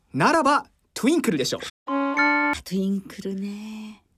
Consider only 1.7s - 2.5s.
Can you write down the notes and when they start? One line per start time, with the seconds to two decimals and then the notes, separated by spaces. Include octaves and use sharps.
1.88 C#4 C6
2.17 D4 F6 A6 C#7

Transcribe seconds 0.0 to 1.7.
ならばトゥインクルでしょう。